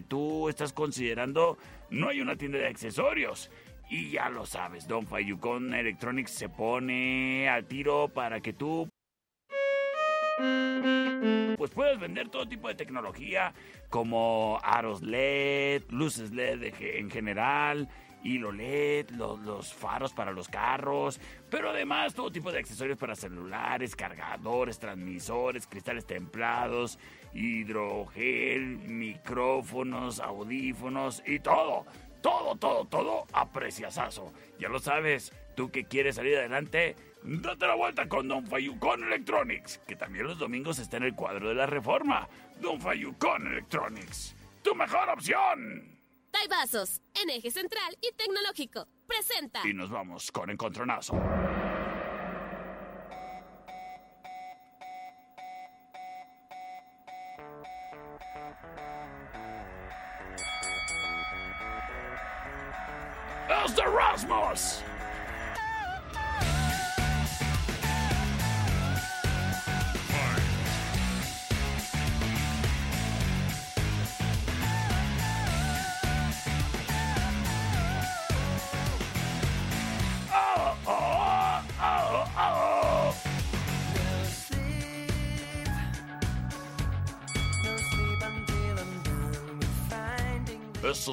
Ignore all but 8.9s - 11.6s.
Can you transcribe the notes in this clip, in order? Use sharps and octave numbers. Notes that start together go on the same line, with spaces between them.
C#5
D#5
C4
C4
A3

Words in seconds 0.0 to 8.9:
tú estás considerando no hay una tienda de accesorios. Y ya lo sabes, Don Fayucón Electronics se pone al tiro para que tú